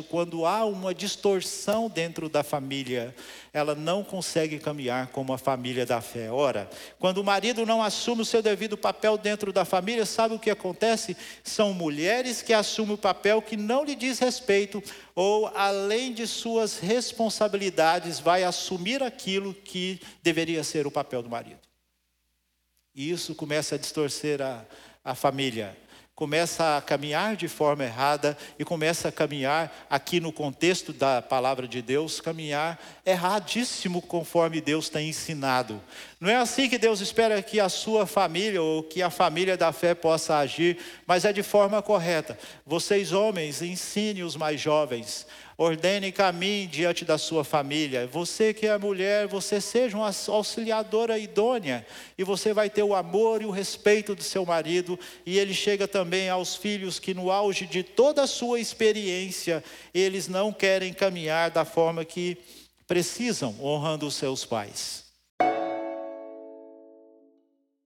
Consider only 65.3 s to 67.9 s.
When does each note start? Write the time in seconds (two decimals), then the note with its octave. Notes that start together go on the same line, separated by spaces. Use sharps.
65.40 C#4 E4 A4 F#5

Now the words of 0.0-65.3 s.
Quando há uma distorção dentro da família, ela não consegue caminhar como a família da fé. Ora, quando o marido não assume o seu devido papel dentro da família, sabe o que acontece? São mulheres que assumem o papel que não lhe diz respeito, ou além de suas responsabilidades, vai assumir aquilo que deveria ser o papel do marido. E isso começa a distorcer a, a família começa a caminhar de forma errada e começa a caminhar, aqui no contexto da palavra de Deus, caminhar erradíssimo conforme Deus tem ensinado. Não é assim que Deus espera que a sua família ou que a família da fé possa agir, mas é de forma correta. Vocês, homens, ensinem os mais jovens Ordene caminhe diante da sua família. Você que é mulher, você seja uma auxiliadora idônea. E você vai ter o amor e o respeito do seu marido. E ele chega também aos filhos que, no auge de toda a sua experiência, eles não querem caminhar da forma que precisam, honrando os seus pais.